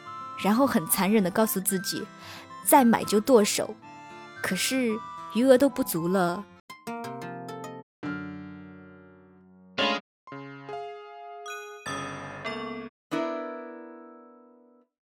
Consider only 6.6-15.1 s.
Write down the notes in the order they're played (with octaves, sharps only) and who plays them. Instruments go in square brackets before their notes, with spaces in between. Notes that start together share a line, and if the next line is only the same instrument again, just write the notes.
[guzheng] C6
A#3
C3
F3
A4
D#5
[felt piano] F#2 F6 [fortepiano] D3
[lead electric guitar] G#3 [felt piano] A3 C#4 D4 [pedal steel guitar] F4 [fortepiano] C#5 F5 B5
[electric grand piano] C#3 C6
G#4 F5
[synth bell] D#6 F#6 D#7
[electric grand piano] G1 C#3 [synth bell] D#6 E6 A6
[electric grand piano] C#2 A#3 [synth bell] B3 A4 C#6
[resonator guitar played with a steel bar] B3 D4 E4 A#4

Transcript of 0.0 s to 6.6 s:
然后很残忍地告诉自己，再买就剁手。可是余额都不足了，